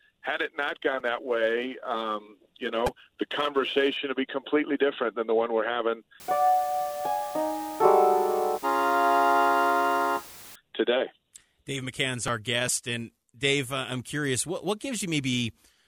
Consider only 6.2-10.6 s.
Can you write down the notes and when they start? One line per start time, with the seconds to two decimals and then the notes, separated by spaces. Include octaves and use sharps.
6.28 D5 F#5
7.05 G#5
7.35 D#4
7.80 G3 G#3 F#4 A4
8.63 C#4 F4 G#4 F5 A#5